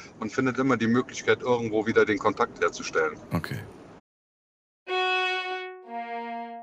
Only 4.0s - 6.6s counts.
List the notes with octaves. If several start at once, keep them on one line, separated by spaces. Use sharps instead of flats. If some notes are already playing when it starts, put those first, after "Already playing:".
F#4
A#3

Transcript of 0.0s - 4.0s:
Man findet immer die Möglichkeit, irgendwo wieder den Kontakt herzustellen. Okay.